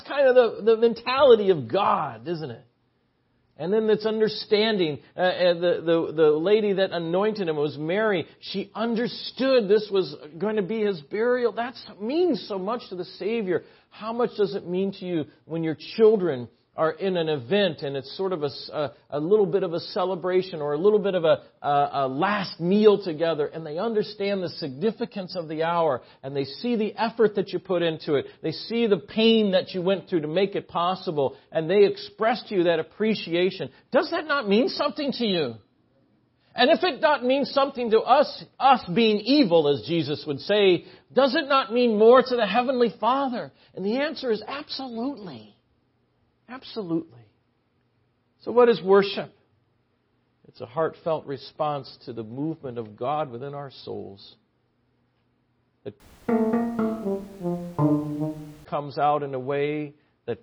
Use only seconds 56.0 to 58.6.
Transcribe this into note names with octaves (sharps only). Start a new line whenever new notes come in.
A3 A#3
A#3
A3
G3
F3
D3 D#3
D#3